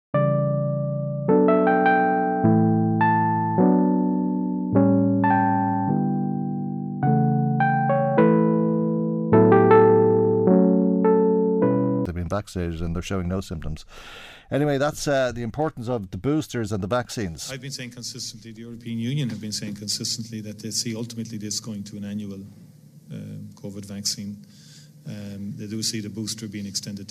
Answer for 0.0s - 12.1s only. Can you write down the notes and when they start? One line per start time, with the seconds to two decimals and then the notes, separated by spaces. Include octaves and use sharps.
0.14 C#3 E3 G3 D5
1.28 F#3 B3 D4 A4
1.48 E5
1.67 G5
1.86 G5
2.44 A2 E3 A3 E4
3.01 A5
3.58 F#3 B3 D4
4.73 A2 G3 C#4
5.24 A5
5.31 G5
5.88 D3 G3 B3 E4
7.03 C#3 E3 A3 F#5
7.60 G5
7.89 C#5
8.17 E3 A3 E4 B4
9.32 A2 F#3 B3 E4 A4
9.52 G4
9.71 A4
10.47 F#3 A3 C#4
11.05 A4
11.61 B2 G3 C#4 E4 B4